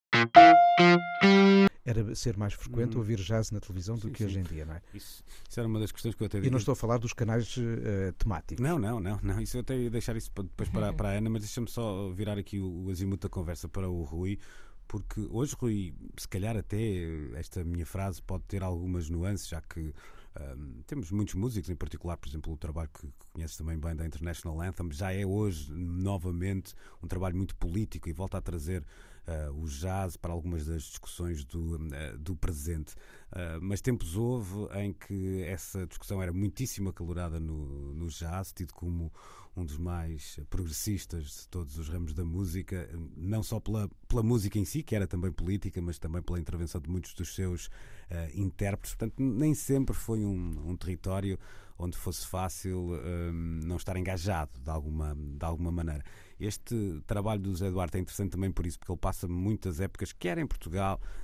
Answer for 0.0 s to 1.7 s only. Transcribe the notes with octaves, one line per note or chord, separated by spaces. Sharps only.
A#2
E3 F5
F3
G3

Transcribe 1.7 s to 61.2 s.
era ser mais frequente hum. ouvir jazz na televisão sim, do que sim. hoje em dia, não é? Isso, isso, era uma das questões que eu até E não estou a falar dos canais uh, temáticos. Não, não, não, não. Isso eu até ia deixar isso depois para, para a Ana, mas deixa-me só virar aqui o, o azimuth da conversa para o Rui porque hoje, Rui, se calhar até esta minha frase pode ter algumas nuances, já que um, temos muitos músicos, em particular, por exemplo, o trabalho que, que conheces também bem da International Anthem, já é hoje novamente um trabalho muito político e volta a trazer o jazz para algumas das discussões do, uh, do presente. Uh, mas tempos houve em que essa discussão era muitíssimo acalorada no, no jazz, tido como um dos mais progressistas de todos os ramos da música, não só pela, pela música em si, que era também política, mas também pela intervenção de muitos dos seus intérpretes. Portanto, nem sempre foi um, um território onde fosse fácil um, não estar engajado de alguma, de alguma maneira. Este trabalho do Zé Duarte é interessante também por isso, porque ele passa muitas épocas, quer em Portugal,